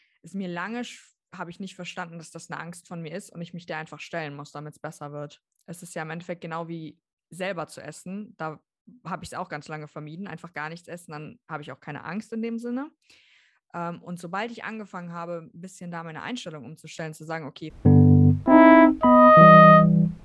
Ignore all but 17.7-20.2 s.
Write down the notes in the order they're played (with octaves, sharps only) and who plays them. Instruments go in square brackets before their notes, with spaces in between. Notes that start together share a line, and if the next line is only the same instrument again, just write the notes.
[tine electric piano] G2 D3 B3
[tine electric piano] C4 D#4 [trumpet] E4
[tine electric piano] B3 B5 [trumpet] D#5
[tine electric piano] E3 G3